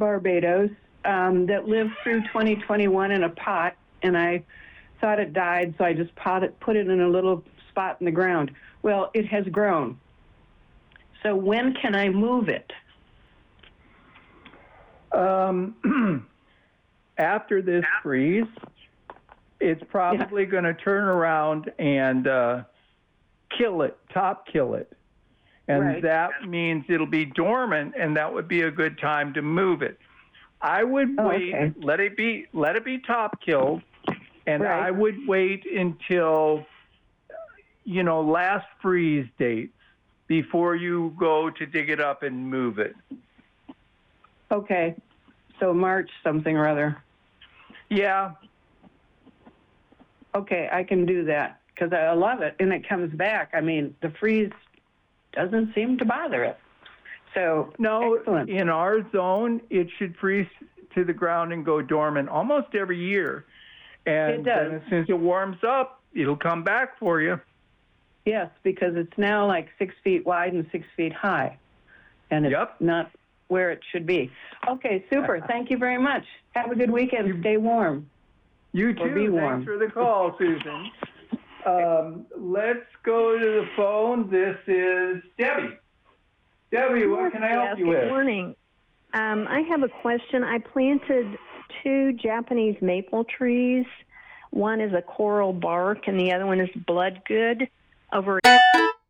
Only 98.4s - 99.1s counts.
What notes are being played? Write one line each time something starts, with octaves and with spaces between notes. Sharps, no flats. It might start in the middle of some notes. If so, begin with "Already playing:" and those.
B3 F#5 A5
E4 A4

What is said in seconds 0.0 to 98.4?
Barbados um, that lived through 2021 in a pot, and I thought it died, so I just pot it, put it in a little spot in the ground. Well, it has grown. So when can I move it? Um, after this freeze, it's probably going to turn around and uh, kill it, top kill it. And Right. that means it'll be dormant, and that would be a good time to move it. I would Oh, wait, okay. let it be, let it be top killed, and Right. I would wait until, you know, last freeze dates before you go to dig it up and move it. Okay. So March something or other. Yeah, Okay, I can do that because I love it and it comes back. I mean, the freeze doesn't seem to bother it. So No, excellent. in our zone, it should freeze to the ground and go dormant almost every year. And It does. as soon as it warms up, it'll come back for you. Yes, because it's now like six feet wide and six feet high, and it's Yep. not where it should be. Okay, super. Thank you very much. Have a good weekend. Stay warm. You too. be Thanks warm. for the call, Susan. Um, let's go to the phone. This is Debbie. Debbie, what can I help Yes, you Good with? morning. Um, I have a question. I planted two Japanese maple trees. One is a coral bark, and the other one is bloodgood. Over